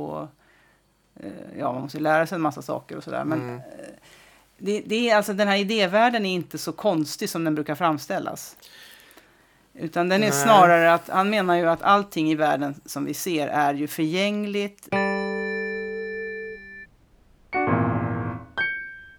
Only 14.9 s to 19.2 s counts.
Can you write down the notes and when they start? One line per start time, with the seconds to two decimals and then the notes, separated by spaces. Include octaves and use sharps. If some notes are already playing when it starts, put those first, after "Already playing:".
14.92 G3 A4 A6 D7
17.53 D4 F#4 C#7
17.67 G#1 E2 A#2
18.58 G6 C#7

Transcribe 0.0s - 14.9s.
och eh, ja, man måste lära sig en massa saker och sådär. Men Mm. eh, det, det är alltså, den här idévärlden är inte så konstig som den brukar framställas. Utan den är Nej. snarare att, han menar ju att allting i världen som vi ser är ju förgängligt,